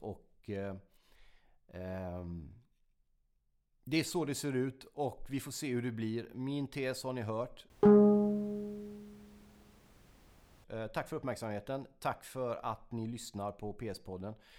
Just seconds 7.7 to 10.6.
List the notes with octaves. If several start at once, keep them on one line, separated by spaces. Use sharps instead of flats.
G#3 G#4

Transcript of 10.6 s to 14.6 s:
Eh, tack för uppmärksamheten. Tack för att ni lyssnar på PS-podden.